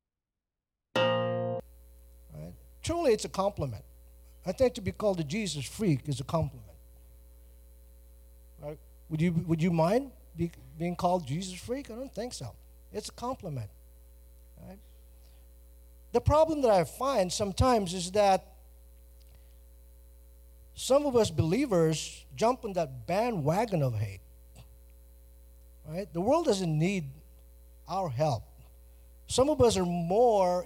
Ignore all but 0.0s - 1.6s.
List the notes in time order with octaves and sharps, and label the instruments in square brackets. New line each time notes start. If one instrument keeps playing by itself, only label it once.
[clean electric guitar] A#2 [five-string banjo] F3 A#3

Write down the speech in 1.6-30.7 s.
Right? Truly, it's a compliment. I think to be called a Jesus freak is a compliment. Right? Would you, would you mind be, being called Jesus freak? I don't think so. It's a compliment. Right? The problem that I find sometimes is that some of us believers jump on that bandwagon of hate. Right? The world doesn't need our help. Some of us are more,